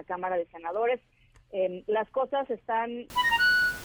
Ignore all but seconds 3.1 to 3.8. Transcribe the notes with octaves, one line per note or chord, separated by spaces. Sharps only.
B5
A#6
A#5
F#6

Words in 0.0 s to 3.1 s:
Cámara de Senadores. Em, las cosas están,